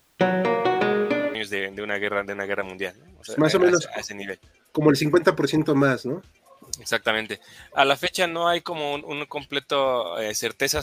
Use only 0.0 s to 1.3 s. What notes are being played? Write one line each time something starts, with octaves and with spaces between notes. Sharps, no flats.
F#3
A#3
F#4
G#3
D4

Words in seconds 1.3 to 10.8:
años de, de, una guerra de una guerra mundial. O sea, más o menos a, ese nivel. Como el 50% más, ¿no? Exactamente. A la fecha no hay como un, un completo eh, certeza